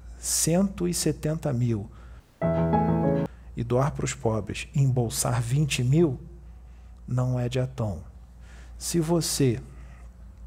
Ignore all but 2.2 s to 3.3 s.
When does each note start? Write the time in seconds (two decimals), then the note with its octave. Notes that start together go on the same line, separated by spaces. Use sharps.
2.42 E2 E5
2.57 E2
2.73 A3 G#5
2.88 E2
3.03 C#3 C#5